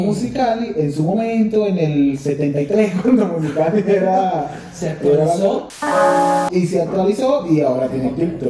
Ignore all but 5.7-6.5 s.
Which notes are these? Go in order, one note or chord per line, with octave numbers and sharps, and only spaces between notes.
C#3 F3 G#3 D4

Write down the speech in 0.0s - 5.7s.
Musicali en su momento, en el 73, cuando Musicali era. Se actualizó.